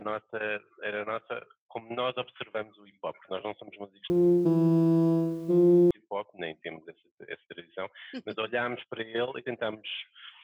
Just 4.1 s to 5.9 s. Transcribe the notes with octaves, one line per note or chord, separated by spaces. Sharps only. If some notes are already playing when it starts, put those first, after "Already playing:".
Already playing: F3
E3
F3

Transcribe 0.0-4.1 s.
nossa, era a nossa, como nós observamos o hip hop, porque nós não somos músicos